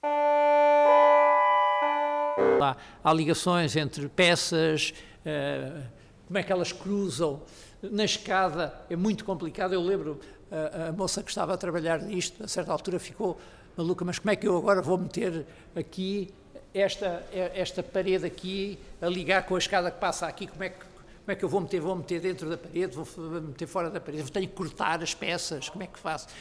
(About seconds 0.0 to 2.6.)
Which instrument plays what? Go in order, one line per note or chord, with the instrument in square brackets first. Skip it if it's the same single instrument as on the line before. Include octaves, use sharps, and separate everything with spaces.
[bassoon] D4
[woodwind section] D5 G#5 B5
[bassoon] D4
[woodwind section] C2 [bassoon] G2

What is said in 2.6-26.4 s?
há, há ligações entre peças, uh, como é que elas cruzam na escada, é muito complicado. Eu lembro a, a, moça que estava a trabalhar nisto, a certa altura ficou maluca, mas como é que eu agora vou meter aqui esta, esta parede aqui a ligar com a escada que passa aqui, como é que, como é que eu vou meter? Vou meter dentro da parede, vou meter fora da parede, tenho que cortar as peças, como é que faço?